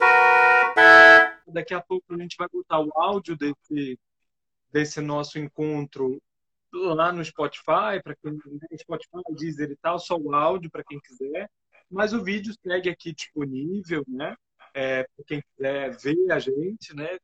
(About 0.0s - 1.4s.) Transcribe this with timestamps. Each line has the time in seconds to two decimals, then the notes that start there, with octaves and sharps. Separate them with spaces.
0.01 F#4 A#4 B4
0.77 E4 A4 E5 F#5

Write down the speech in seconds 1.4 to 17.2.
Daqui a pouco a gente vai botar o áudio desse, desse nosso encontro lá no Spotify, para quem né, Spotify, Deezer e tal, só o áudio para quem quiser. Mas o vídeo segue aqui disponível, né? É, para quem quiser ver a gente, né?